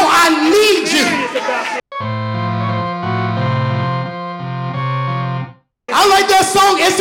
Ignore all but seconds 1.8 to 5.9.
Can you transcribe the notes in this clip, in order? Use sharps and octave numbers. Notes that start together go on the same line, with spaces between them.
C#5
A2 C5
F3
C#5
F3 C5
A2 F#4
C3 C5
F3
F3
C3
C3 C#5
F3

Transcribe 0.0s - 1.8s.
I need you. Serious about this.